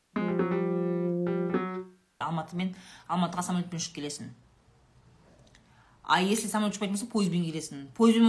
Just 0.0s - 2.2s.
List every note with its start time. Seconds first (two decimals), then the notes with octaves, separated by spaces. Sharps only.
0.16 F3 G#3
0.28 G3
0.39 F#3
0.51 G3
1.26 G3
1.50 G3
1.54 F#3